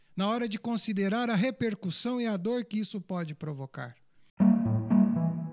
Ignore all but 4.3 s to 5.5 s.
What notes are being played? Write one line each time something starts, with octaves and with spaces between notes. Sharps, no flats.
G3 A#3
A2
G3 A#3
E3